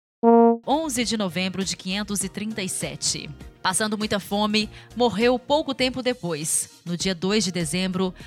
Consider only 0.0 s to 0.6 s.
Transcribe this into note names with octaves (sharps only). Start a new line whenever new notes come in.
A#3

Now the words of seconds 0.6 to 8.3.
11 de novembro de 537. Passando muita fome, morreu pouco tempo depois, no dia 2 de dezembro